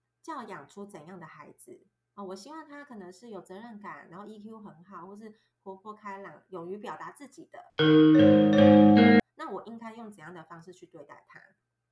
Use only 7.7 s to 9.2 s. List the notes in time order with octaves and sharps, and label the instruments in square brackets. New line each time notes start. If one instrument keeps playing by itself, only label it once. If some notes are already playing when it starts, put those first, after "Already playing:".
[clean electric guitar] D#3 [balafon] A#4
[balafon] C#5
[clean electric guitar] G#2 [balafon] C5
[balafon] C#5
[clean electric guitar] G#2 [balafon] C5
[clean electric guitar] A#3 [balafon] A#4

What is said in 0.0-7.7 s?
教养出怎样的孩子啊？我希望他可能是有责任感，然后 EQ 很好，或是活泼开朗、勇于表达自己的。